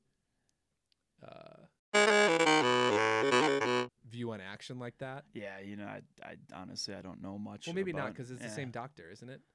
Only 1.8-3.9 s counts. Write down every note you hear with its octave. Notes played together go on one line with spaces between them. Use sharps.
G#3
A3
G#3
E3
E3
D#3
B2
G#2
A2
C#3
B2
D#3
C#3
A2
B2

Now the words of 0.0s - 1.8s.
uh,